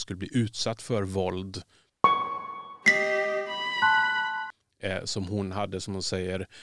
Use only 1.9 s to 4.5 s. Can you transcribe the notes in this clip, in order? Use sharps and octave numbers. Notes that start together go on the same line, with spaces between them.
C#6
G4 D#5 B6 C7
B5
A5 C6 F#6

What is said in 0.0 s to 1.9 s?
skulle bli utsatt för våld